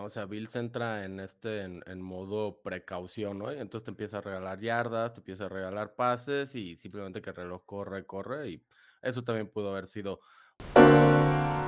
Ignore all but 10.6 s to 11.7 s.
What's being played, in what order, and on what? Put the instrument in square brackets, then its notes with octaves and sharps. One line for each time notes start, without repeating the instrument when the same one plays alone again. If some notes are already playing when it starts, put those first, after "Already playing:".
[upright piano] D3 A#3 C4 D4 F#4 A#4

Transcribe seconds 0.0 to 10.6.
O sea, Bills entra en este, en, modo precaución, ¿no? Entonces te empieza a regalar yardas, te empieza a regalar pases y simplemente que el reloj corre, corre. Y eso también pudo haber sido